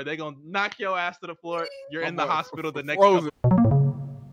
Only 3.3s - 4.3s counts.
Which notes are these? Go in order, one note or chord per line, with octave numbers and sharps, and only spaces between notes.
B2
F#3
A#3
A2
C#3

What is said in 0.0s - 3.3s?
They're gonna knock your ass to the floor. You're in the like, hospital the next couple frozen.